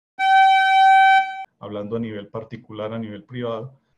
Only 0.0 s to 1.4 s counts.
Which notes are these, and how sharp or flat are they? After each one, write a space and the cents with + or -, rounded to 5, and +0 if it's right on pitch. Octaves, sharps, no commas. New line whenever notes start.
G5 -30